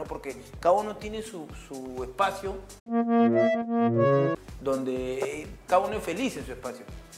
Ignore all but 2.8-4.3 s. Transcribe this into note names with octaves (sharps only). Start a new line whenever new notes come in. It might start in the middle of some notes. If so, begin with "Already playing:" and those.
A#3
A#3
A#2
A#3 E5
A#3
A#3
A#2
C#3 C#5
E3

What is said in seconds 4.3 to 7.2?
donde eh, cada uno es feliz en su espacio.